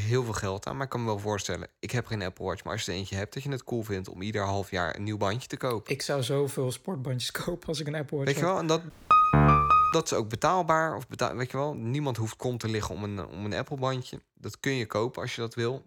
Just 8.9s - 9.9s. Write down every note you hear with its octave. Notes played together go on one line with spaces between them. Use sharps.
D#6
D2
D6
D#6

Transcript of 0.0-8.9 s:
heel veel geld aan. Maar ik kan me wel voorstellen, ik heb geen Apple Watch, maar als je er eentje hebt, dat je het cool vindt om ieder half jaar een nieuw bandje te kopen. Ik zou zoveel sportbandjes kopen als ik een Apple Watch Weet je wel, en dat,